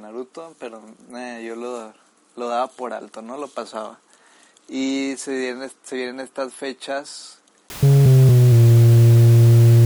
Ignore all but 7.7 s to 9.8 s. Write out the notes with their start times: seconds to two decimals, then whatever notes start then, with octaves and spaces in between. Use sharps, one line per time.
7.82 C#3
8.06 C3
8.29 B2
8.52 A#2